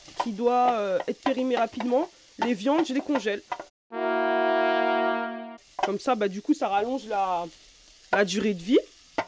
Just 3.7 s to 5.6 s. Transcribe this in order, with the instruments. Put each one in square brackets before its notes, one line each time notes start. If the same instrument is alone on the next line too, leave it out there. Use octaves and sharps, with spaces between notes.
[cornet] A#3 [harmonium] E4 F#4